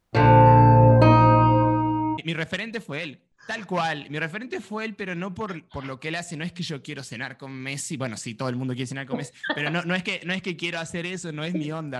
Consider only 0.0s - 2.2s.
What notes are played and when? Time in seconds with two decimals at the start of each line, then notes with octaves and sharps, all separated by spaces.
0.15 A#1 D3 F3 C5
1.02 D#4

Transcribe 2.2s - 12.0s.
mi referente fue él. Tal cual. Mi referente fue él, pero no por, por lo que él hace. No es que yo quiero cenar con Messi. Bueno, sí, todo el mundo quiere cenar con Messi. Pero no, no, es, que, no es que quiero hacer eso, no es mi onda